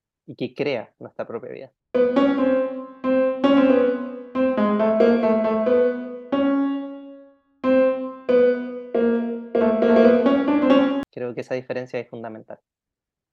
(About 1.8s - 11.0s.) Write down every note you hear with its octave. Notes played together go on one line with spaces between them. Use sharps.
B3
C#4
C4
C4
C#4
C4
B3
C4
G#3
A3
A#3
A3
A3
B3
C#4
C4
B3
A#3
A#3
A3
A#3
A3
A#3
B3
C#4
D4
C4
C#4